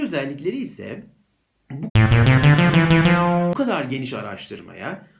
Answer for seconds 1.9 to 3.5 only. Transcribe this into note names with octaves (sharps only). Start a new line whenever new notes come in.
A2
A#2
C3
D3
F3
E3
E3
F3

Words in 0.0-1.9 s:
özellikleri ise bu